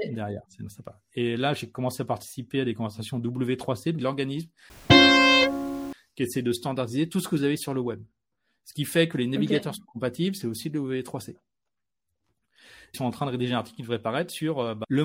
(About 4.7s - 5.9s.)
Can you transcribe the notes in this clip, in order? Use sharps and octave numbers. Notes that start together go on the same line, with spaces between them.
C#4 F4 C5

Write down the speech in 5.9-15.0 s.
qui essaie de standardiser tout ce que vous avez sur le web. Ce qui fait que les navigateurs sont compatibles, c'est aussi le W3C. Ils sont en train de rédiger un article qui devrait paraître sur euh, bah, le